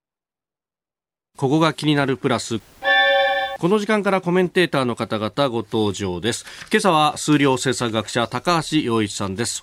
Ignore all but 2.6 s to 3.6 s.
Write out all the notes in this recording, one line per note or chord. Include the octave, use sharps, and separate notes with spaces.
C#5 G5 A6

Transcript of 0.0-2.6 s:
ここが気になるプラス。